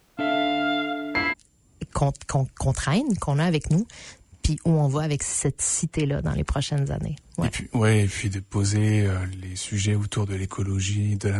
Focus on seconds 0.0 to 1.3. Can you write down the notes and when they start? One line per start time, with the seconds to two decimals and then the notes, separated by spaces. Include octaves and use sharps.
0.19 D4 A4 E5 F5
1.15 E4 C7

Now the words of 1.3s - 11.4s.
qu'on traîne, qu'on a avec nous, puis où on va avec cette cité-là dans les prochaines années. Ouais. Et puis, ouais, et puis de poser euh, les sujets autour de l'écologie, de la